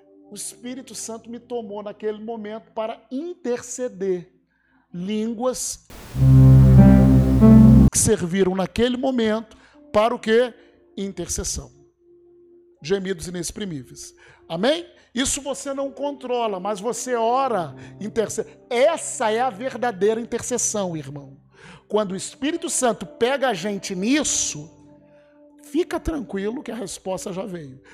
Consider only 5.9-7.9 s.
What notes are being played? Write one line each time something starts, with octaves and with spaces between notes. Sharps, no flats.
C2 C3
G3
C2 C3 A3